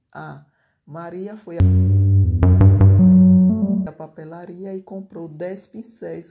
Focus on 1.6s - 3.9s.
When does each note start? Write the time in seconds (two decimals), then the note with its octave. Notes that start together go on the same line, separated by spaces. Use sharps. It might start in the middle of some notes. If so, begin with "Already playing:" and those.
Already playing: F#2
1.87 G2
2.24 E2
2.42 F#2
2.61 G2
2.81 G2
2.99 F#3
3.50 A3
3.62 G3